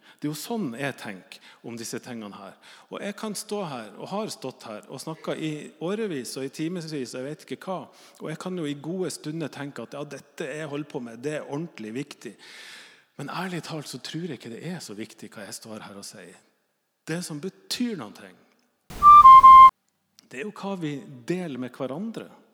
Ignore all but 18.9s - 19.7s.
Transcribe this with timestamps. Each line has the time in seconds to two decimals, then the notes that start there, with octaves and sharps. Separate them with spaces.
19.03 D6
19.24 C6
19.43 C6